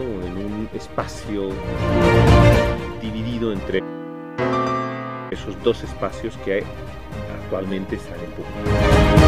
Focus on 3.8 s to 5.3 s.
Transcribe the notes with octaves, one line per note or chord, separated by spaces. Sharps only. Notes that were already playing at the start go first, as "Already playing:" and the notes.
Already playing: E3 B3 D4
B2 A3 C4
D6
D6